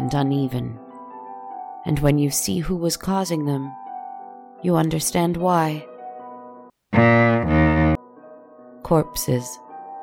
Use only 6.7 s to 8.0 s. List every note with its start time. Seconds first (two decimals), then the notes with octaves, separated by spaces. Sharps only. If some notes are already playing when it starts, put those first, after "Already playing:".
6.94 A#2
7.47 D#2